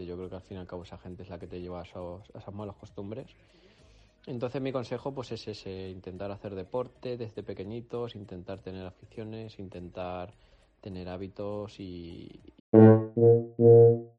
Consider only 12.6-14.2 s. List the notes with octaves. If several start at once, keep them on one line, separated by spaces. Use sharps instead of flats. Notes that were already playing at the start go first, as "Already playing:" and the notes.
A2
A#2
A#2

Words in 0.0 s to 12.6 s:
Yo creo que al fin y al cabo esa gente es la que te lleva a, esos, esas malas costumbres entonces mi consejo pues es ese, intentar hacer deporte desde pequeñitos, intentar tener aficiones, intentar tener hábitos y,